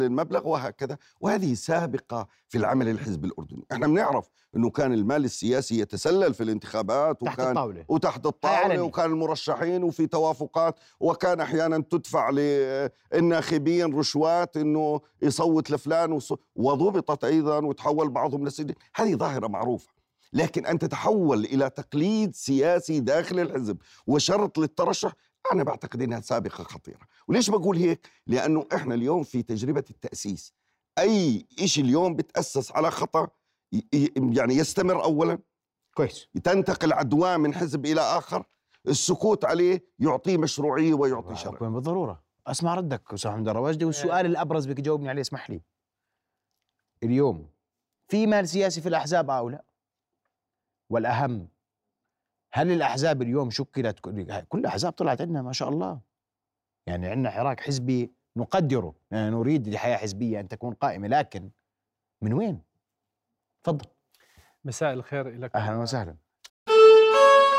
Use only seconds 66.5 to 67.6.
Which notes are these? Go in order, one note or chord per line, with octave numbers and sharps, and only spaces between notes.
A4
C#5